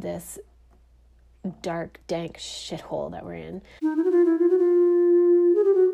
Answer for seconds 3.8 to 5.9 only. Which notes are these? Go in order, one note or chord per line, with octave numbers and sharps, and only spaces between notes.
D#4
E4
F#4
F4
E4
F4
F#4
F4
G#4
G4
F#4